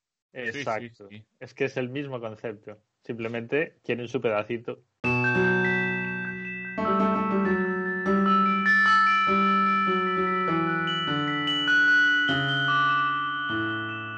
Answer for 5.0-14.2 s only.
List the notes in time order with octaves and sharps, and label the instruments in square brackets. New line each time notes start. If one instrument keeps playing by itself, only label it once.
[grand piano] B2 [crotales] E7
[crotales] G6
[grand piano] F#3
[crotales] G6
B6
B6
E7
G6
E7
G6
[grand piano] A3
[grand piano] G3 [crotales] E6
[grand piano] A3
[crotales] E6
[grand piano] A3
[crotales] E6
[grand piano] G3
[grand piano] F#3 [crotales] A6
[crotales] E6
A6
[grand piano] G3 [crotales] E6
[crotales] E6
D7
A6
E6
D7
[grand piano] G3 [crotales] D7
[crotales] A6
D7
[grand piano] F#3 [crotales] F#7
[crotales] B6
[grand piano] F#3
[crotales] B6
[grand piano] E3 [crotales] F#6
[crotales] F#6
F#7
[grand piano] D3 [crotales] F#6
[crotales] B6
F#7
F#6
F#6
F#6
[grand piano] C#3 [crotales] G7
[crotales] G7
D6
E7
D6
D6
[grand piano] A2 [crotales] G7
[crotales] G7
E7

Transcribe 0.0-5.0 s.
Exacto. Sí, sí, sí. Es que es el mismo concepto. Simplemente quieren su pedacito